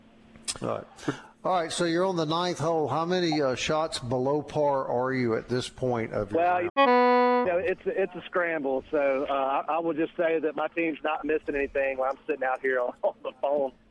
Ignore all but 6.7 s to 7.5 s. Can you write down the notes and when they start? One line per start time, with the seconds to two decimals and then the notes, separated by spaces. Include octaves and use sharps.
6.77 C#4
6.86 B3